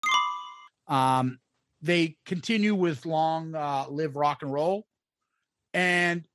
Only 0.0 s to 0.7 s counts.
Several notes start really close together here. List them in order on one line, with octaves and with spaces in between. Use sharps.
D#6 C7 C6 D6 B5